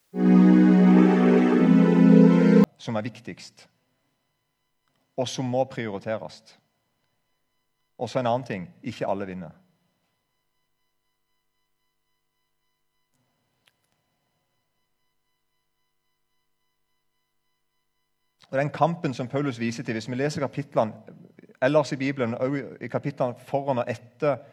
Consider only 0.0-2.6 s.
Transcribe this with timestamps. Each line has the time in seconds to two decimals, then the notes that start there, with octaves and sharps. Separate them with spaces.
0.12 F#3 B3 D#4 F#4 G#4
0.80 G4 A4
1.50 F3 G#3 C4 A4 B4
2.19 A#4 C5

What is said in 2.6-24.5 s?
som er viktigst, og som må prioriteres. Og så en annen ting ikke alle vinner. Og Den kampen som Paulus viser til, Hvis vi leser kapitlene ellers i Bibelen, og i kapitlene foran og etter